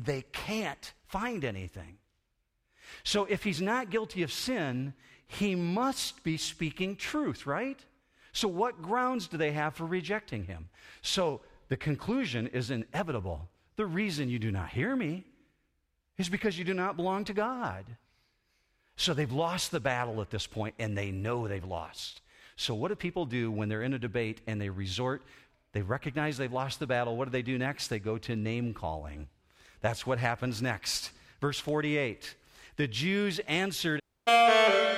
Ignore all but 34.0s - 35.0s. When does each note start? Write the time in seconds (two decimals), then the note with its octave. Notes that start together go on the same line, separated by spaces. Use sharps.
34.27 A#3
34.48 A3
34.68 G3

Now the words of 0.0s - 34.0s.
they can't find anything. So if he's not guilty of sin, he must be speaking truth, right? So what grounds do they have for rejecting him? So the conclusion is inevitable. The reason you do not hear me is because you do not belong to God. So they've lost the battle at this point and they know they've lost. So what do people do when they're in a debate and they resort they recognize they've lost the battle. What do they do next? They go to name calling. That's what happens next. Verse 48. The Jews answered